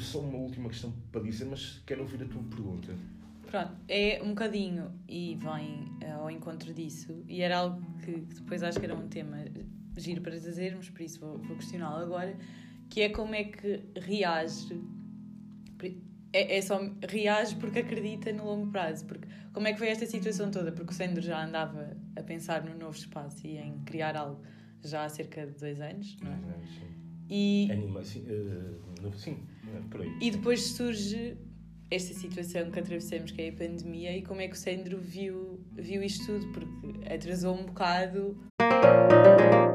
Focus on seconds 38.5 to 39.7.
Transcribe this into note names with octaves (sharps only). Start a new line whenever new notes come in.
A#3
C4
A#2 F3 C#4
A#2 F3 D#4
G3
A#2 F3 G#3
A#3